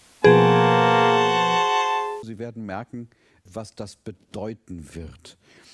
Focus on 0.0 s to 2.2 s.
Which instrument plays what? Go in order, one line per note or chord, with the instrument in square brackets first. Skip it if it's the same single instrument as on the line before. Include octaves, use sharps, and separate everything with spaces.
[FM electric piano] B2 F3 B4 [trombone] A#3 [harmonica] F#4 C5 A5 [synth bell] G#4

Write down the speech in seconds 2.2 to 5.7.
Sie werden merken, was das bedeuten wird.